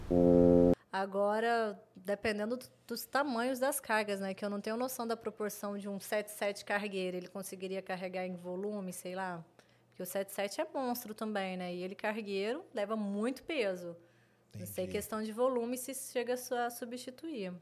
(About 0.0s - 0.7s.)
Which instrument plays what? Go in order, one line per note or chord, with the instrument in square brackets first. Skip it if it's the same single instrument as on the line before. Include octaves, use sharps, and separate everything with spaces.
[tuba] F2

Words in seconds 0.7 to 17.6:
Agora, dependendo do- dos tamanhos das cargas, né? Que eu não tenho noção da proporção de um 77 cargueiro. Ele conseguiria carregar em volume, sei lá. Porque o 77 é monstro também, né? E ele cargueiro leva muito peso. Não sei Entendi. questão de volume se chega a su- a substituir.